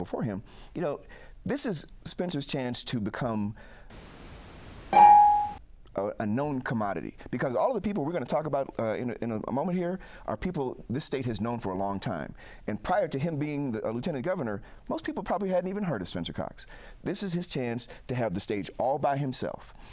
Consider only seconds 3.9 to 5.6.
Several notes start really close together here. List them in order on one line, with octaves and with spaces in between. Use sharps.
G5 G#5 A#5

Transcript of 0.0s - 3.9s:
before him, you know, this is Spencer's chance to become